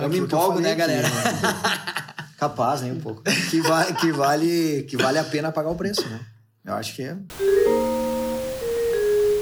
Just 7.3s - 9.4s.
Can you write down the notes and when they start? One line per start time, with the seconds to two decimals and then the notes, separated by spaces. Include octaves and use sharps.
7.39 G4
7.48 G#4
7.57 A#4
7.66 A#3 D#4 C5
8.61 A#4
8.77 A#4
8.93 G#4
9.09 G#4